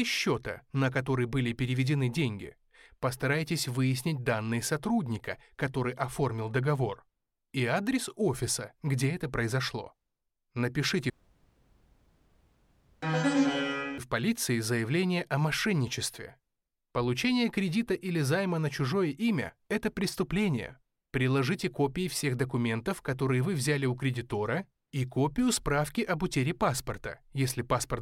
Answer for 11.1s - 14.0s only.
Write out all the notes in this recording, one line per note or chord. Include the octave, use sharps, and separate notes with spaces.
D#3
B3
C#4
C4
C#3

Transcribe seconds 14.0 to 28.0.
в полиции заявление о мошенничестве. Получение кредита или займа на чужое имя– это преступление. Приложите копии всех документов, которые вы взяли у кредитора, и копию справки об утере паспорта, если паспорт